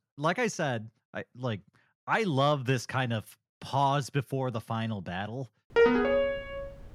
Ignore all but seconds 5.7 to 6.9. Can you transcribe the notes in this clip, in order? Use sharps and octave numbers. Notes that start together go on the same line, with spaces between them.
A#4
B3
G#4
C#5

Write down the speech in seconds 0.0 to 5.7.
like I said, I like I love this kind of pause before the final battle.